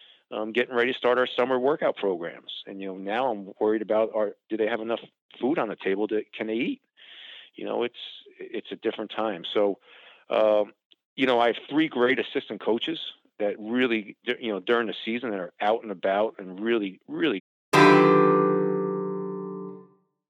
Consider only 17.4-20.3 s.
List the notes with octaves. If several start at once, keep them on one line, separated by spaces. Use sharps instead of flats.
D3 D#3 F#3 F4 G4 B4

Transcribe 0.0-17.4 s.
um, getting ready to start our summer workout programs. And you know, now I'm worried about are do they have enough food on the table? To, can they eat? You know, it's it's a different time. So, um, you know, I have three great assistant coaches that really, you know, during the season that are out and about and really, really